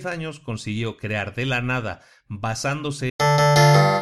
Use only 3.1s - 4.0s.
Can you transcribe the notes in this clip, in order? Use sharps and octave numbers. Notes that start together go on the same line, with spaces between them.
D3
D3
D3 F4
G2